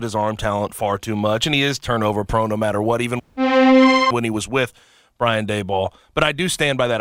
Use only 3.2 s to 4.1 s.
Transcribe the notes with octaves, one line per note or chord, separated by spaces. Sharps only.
C4
C6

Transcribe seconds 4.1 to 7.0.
when he was with Brian Daboll. But I do stand by that.